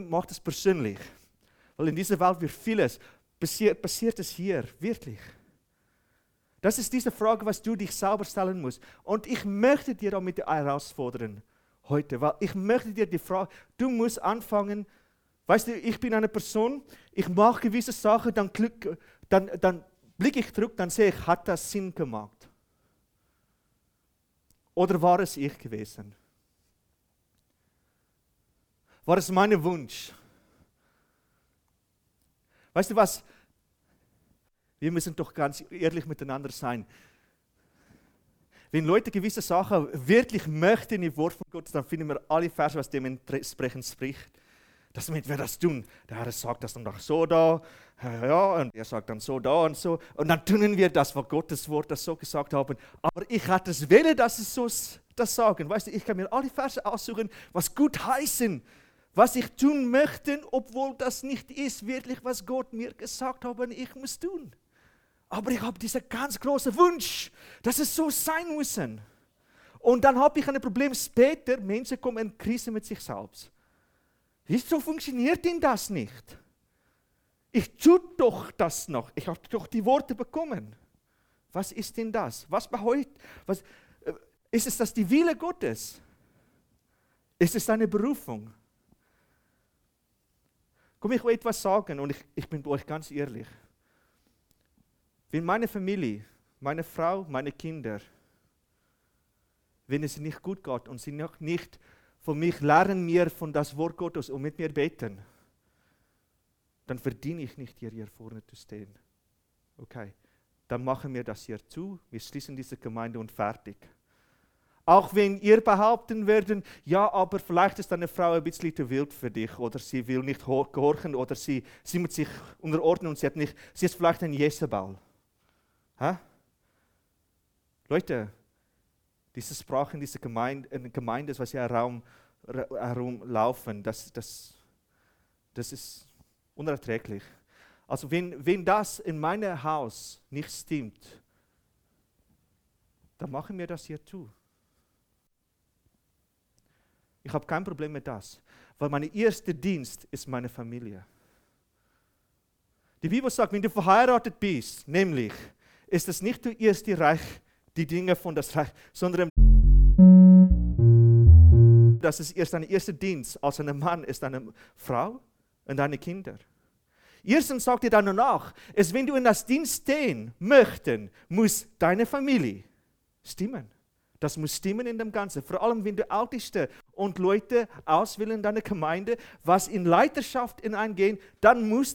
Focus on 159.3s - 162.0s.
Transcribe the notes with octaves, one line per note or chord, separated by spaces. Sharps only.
F1
F#1
F#3
A#1
A#2
E2
A#2